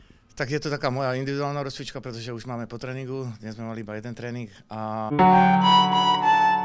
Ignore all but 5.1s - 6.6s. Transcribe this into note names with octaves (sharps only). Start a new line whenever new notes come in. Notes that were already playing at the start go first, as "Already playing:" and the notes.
Already playing: D3
F#3
G5
B5
B5
A5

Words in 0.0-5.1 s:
Tak je to taká moja individuálna rozcvička, pretože už máme po tréningu, dnes sme mali iba jeden tréning a